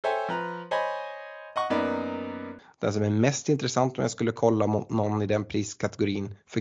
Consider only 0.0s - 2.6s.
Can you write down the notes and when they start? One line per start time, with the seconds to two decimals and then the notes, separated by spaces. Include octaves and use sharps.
0.04 A4 C5 C#5 E5 G5 G#5
0.29 F3 B4 A#5
0.71 C5 C#5 D#5 G#5 B5
1.56 D#5 F#5 C#6
1.70 F#2 A#3 B3 D#4 D5 B5